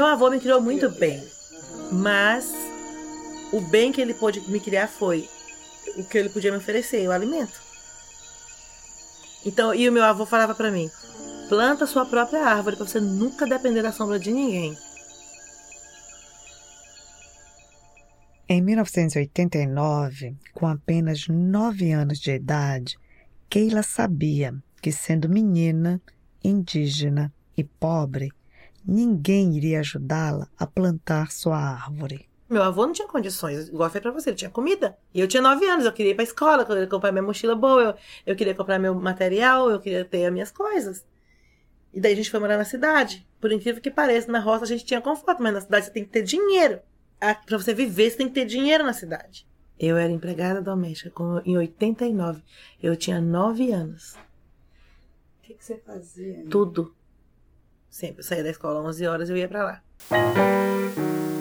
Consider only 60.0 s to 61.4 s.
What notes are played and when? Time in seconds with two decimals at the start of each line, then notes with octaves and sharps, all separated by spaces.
60.11 G#1 A#2 D#5 G#5 A#6 F#7
60.35 G3 A#3 A#4 B4 D5 G5
60.97 D#3 F#3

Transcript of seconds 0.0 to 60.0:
avô me criou muito bem, mas o bem que ele pôde me criar foi o que ele podia me oferecer, o alimento. Então, e o meu avô falava para mim: planta sua própria árvore para você nunca depender da sombra de ninguém. Em 1989, com apenas nove anos de idade, Keila sabia que, sendo menina, indígena e pobre, ninguém iria ajudá-la a plantar sua árvore. Meu avô não tinha condições, igual foi pra você, ele tinha comida. E eu tinha nove anos, eu queria ir pra escola, eu queria comprar minha mochila boa, eu, eu queria comprar meu material, eu queria ter as minhas coisas. E daí a gente foi morar na cidade. Por incrível que pareça, na roça a gente tinha conforto, mas na cidade você tem que ter dinheiro para você viver, você tem que ter dinheiro na cidade. Eu era empregada doméstica em 89. Eu tinha 9 anos. O que, que, você fazia? Tudo. Sempre. Eu saía da escola às 11 horas e eu ia para lá.